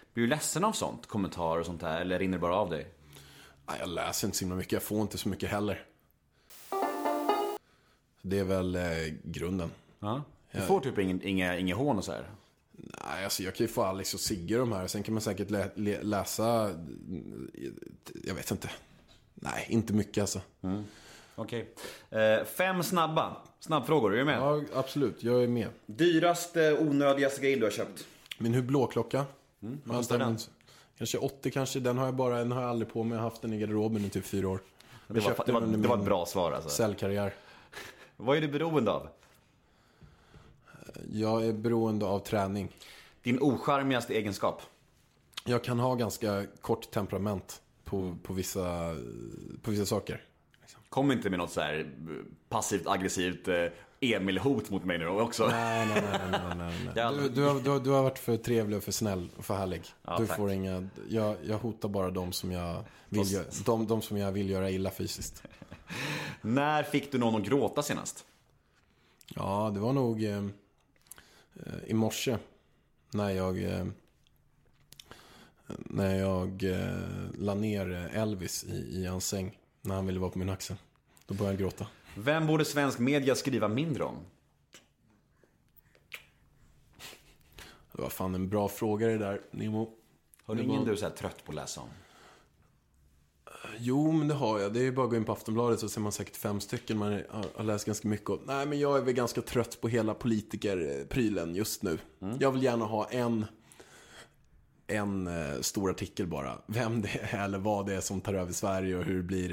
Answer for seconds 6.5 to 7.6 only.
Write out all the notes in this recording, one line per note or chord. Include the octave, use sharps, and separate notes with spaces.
G4
D4 F4
D4 F4
F4 G#4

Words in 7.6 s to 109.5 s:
Det är väl eh, grunden. Ja. Du får typ inga, inga, inga hån och så här? Nej, alltså jag kan ju få Alex och Sigge de här. Sen kan man säkert lä lä läsa, jag vet inte. Nej, inte mycket alltså. Mm. Okej. Okay. Eh, fem snabba. Snabbfrågor, är du med? Ja, absolut. Jag är med. Dyraste, onödigaste grej du har köpt? Min Hublå-klocka. Mm, vad kostar den? Kanske 80 kanske. Den har jag bara, den har jag aldrig på mig. Jag har haft den i garderoben i typ fyra år. Det var, det var, det var ett bra svar alltså. Säljkarriär. vad är du beroende av? Jag är beroende av träning. Din ocharmigaste egenskap? Jag kan ha ganska kort temperament på, på, vissa, på vissa saker. Kom inte med något så här passivt aggressivt eh, Emil-hot mot mig nu också. Nej, nej, nej. nej, nej, nej. Du, du, har, du, du, har varit för trevlig och för snäll och för härlig. Ja, du tack. får inga, jag, jag hotar bara de som jag, vill, de, de som jag vill göra illa fysiskt. När fick du någon att gråta senast? Ja, det var nog... Eh, i morse när jag eh, när jag eh, la ner Elvis i, i hans säng när han ville vara på min axel. Då började jag gråta. Vem borde svensk media skriva mindre om? Det var fan en bra fråga det där, Nemo. Har du ingen var... du är så trött på att läsa om? Jo, men det har jag. Det är bara att gå in på Aftonbladet så ser man säkert fem stycken. Man har läst ganska mycket. Och, nej, men jag är väl ganska trött på hela politikerprylen just nu. Mm. Jag vill gärna ha en, en eh, stor artikel bara. Vem det är eller vad det är som tar över Sverige och hur det blir.